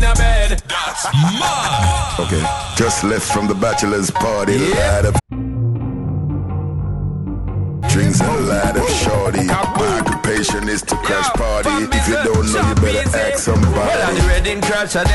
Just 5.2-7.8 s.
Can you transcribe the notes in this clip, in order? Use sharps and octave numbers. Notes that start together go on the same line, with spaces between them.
A#1 C4
A#2
D4
F#1 C4
F#2 D3
F#1 D4
F#2 D3
G1
F#2 D3
G1 D4
F#2 D3